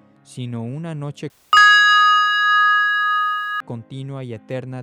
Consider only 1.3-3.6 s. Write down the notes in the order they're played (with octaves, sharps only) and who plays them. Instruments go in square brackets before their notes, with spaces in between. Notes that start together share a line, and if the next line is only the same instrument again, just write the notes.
[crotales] D#6 G#6